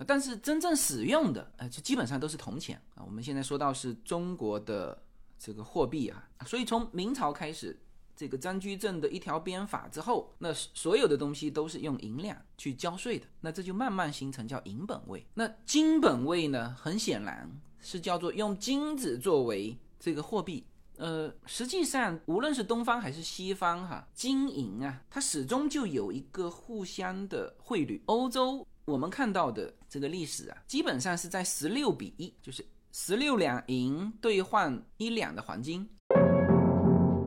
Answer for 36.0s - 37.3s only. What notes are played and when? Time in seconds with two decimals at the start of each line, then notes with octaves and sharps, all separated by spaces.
36.11 C5
36.15 F#1 F2 C3 C#5
36.48 F#1 F2 C3
36.82 F#1 F2 C3